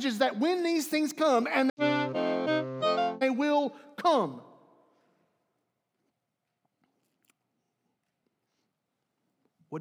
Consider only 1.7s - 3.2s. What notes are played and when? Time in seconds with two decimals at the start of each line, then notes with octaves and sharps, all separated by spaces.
1.79 C3 D4
2.13 F3 A3 C4 D#4
2.47 C3 D#4
2.80 F3 A3 C4 D#5
2.97 F5